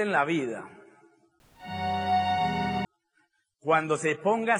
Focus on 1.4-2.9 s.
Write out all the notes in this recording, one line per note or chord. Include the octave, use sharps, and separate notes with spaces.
F#2 E3 G3 C#4 F#5 A#5
E2 B2 G3